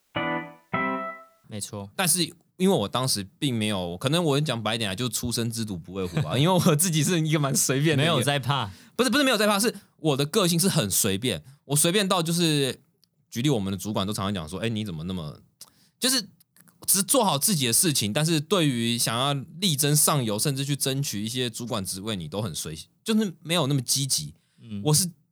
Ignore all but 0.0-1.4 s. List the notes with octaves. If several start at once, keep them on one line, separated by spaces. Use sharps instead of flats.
E3 B3 D4 D5
G3 C4 E5